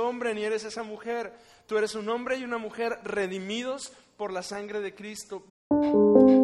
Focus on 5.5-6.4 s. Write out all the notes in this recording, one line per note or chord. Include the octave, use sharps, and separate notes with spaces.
D4
G#3
C4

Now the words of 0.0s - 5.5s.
hombre ni eres esa mujer. Tú eres un hombre y una mujer redimidos por la sangre de Cristo.